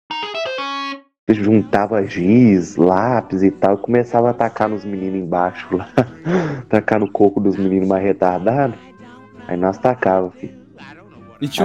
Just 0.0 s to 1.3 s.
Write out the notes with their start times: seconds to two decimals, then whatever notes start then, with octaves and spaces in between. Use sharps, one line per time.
0.11 D#4
0.23 G#4
0.35 E5
0.46 C5
0.58 C#4